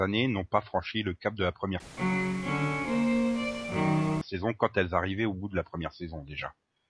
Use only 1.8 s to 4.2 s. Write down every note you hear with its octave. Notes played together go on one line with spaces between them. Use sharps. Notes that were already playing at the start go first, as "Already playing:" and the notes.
C#3 F#3
D3 C#4
A#3 C5
D5
F#2 D#3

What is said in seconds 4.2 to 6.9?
saison quand elles arrivaient au bout de la première saison déjà.